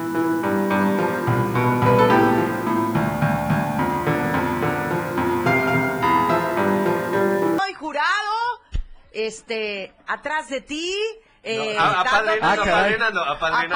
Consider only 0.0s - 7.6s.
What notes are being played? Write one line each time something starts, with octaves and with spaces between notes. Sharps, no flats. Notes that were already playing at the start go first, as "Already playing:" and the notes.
Already playing: E3
E3
G2
G2
F3
C2
B2
C2 B4
A4
A2 G4
F3
A2
D2
D2
D2
F2
D3
F2
D3
F3
F2
C3 F5
F5
C3
E2
F3 E5
G2
F3
G3
E3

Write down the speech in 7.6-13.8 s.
muy jurado, este, atrás de ti, eh, apadrinando, apadrinando, apadrinando.